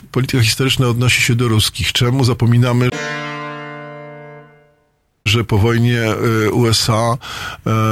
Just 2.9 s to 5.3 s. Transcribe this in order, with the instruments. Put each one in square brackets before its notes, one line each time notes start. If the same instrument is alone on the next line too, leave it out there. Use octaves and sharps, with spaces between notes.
[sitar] D3 A#3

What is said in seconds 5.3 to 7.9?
że po wojnie USA